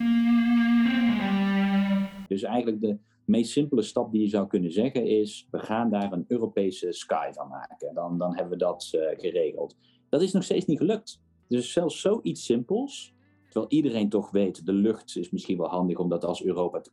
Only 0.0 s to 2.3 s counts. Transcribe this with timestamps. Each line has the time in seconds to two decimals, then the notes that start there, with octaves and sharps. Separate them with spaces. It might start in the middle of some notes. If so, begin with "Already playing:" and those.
Already playing: A#3
0.86 C4
0.98 A#3
1.09 G#3
1.20 G3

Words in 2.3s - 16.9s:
Dus eigenlijk de meest simpele stap die je zou kunnen zeggen is: we gaan daar een Europese sky van maken. Dan, dan hebben we dat uh, geregeld. Dat is nog steeds niet gelukt. Dus zelfs zoiets simpels, terwijl iedereen toch weet, de lucht is misschien wel handig om dat als Europa te